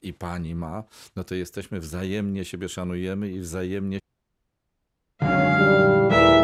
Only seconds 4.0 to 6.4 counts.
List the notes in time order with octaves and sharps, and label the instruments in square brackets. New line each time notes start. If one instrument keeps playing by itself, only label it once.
[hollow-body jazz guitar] F#2 D3 [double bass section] D#3 G#3 C#4 [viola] F5
[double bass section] A#2 E3 [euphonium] G3
[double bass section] D#2 [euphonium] E3 [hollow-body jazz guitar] G#3 A4 A#4 [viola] E5